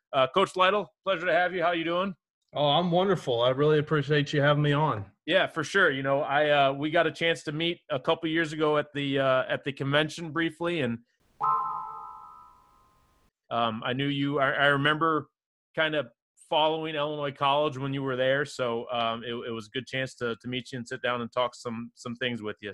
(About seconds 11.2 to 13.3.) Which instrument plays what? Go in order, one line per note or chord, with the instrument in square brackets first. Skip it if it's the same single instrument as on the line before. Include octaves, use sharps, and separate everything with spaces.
[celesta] G#5 A5 B5 C6 D#6 E6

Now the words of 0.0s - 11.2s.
uh, Coach Lytal, pleasure to have you. How you doing? Oh, I'm wonderful. I really appreciate you having me on. Yeah, for sure. You know, I uh, we got a chance to meet a couple years ago at the uh, at the convention briefly, and